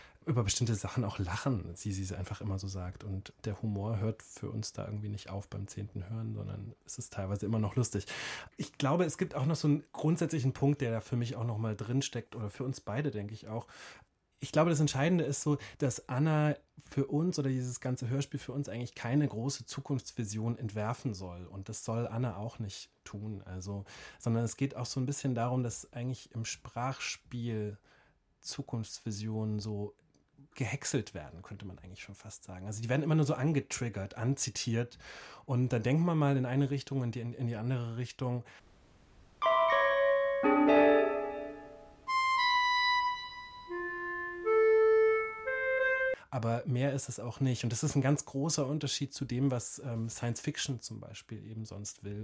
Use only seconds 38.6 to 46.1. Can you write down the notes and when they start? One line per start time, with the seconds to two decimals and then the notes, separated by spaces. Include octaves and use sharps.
39.42 E5 B5 C6 D6
39.68 C#5 C#6 A#6 C#7
40.43 C4 D4 G#4
40.67 G4 A4 D5 E5 G#5
42.08 C6
42.38 B5
43.69 F4
44.45 A4
45.46 C5
45.80 C5